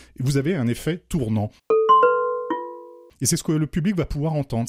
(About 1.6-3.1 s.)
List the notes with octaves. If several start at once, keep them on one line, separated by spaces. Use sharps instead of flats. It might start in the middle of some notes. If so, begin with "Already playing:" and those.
A4
C6
B4
F4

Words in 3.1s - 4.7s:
Et c'est ce que le public va pouvoir entendre.